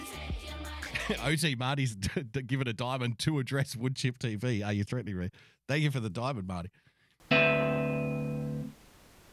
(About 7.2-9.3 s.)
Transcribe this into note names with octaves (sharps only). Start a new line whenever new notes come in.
D2 C4 B4 E5